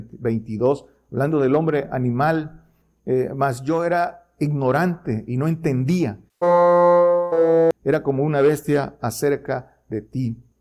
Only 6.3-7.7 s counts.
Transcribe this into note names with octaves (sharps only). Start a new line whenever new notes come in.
F3
E3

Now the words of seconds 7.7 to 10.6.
Era como una bestia acerca de ti